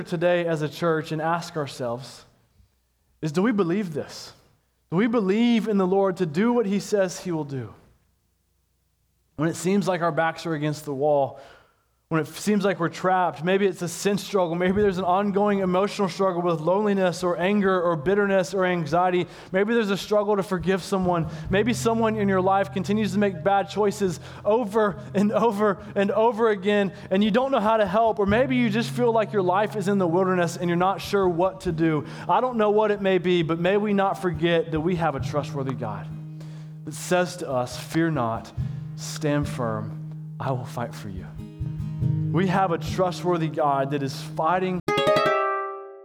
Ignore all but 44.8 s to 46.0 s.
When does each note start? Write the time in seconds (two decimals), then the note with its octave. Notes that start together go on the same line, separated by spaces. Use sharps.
44.88 G#4
44.98 C#5
45.07 D#5
45.16 E5
45.26 G4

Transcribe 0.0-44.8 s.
today as a church and ask ourselves is do we believe this? Do we believe in the Lord to do what He says He will do? When it seems like our backs are against the wall, when it seems like we're trapped. Maybe it's a sin struggle. Maybe there's an ongoing emotional struggle with loneliness or anger or bitterness or anxiety. Maybe there's a struggle to forgive someone. Maybe someone in your life continues to make bad choices over and over and over again, and you don't know how to help. Or maybe you just feel like your life is in the wilderness and you're not sure what to do. I don't know what it may be, but may we not forget that we have a trustworthy God that says to us, Fear not stand firm. I will fight for you. We have a trustworthy God that is fighting